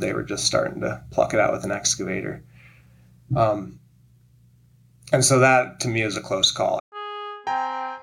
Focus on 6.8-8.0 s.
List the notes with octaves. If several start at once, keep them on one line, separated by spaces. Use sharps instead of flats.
G#4
C4 G5 G#5 A#5